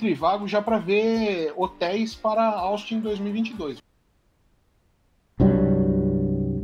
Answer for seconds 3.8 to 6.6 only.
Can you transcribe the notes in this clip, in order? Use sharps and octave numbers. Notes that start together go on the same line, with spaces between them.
C2 G2 F#3 G3